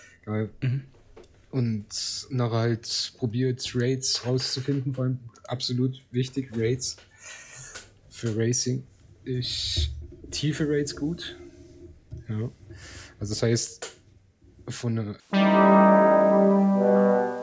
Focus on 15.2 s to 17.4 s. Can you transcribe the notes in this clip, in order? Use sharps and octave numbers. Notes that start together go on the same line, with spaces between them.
A1 G3 D#4 E4
B2